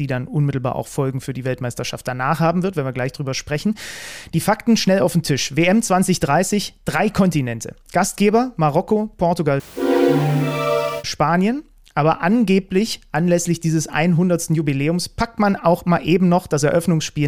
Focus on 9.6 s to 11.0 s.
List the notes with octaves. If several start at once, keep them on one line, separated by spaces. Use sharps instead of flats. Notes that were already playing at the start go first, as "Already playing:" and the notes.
C4 C#4 F4 G4 A#4 B4
D3 C4
A#4 D5 E5 D6 E6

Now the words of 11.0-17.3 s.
Spanien. Aber angeblich, anlässlich dieses 100. Jubiläums, packt man auch mal eben noch das Eröffnungsspiel